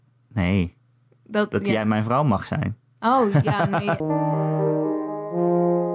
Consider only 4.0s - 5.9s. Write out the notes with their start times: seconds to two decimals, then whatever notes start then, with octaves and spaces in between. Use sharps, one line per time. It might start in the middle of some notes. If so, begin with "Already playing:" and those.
Already playing: D#3
4.10 D4
4.34 G3
4.58 G3
4.83 G#3
5.08 G#3
5.32 F3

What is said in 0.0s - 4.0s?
nee, Dat, dat ja. jij mijn vrouw mag zijn. Oh, ja, nee.